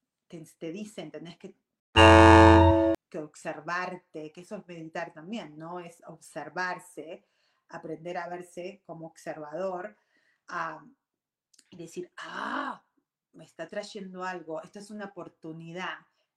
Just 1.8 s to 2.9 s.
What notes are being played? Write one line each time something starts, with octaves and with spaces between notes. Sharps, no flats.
F2 A2 E4 C#5 E5 A#5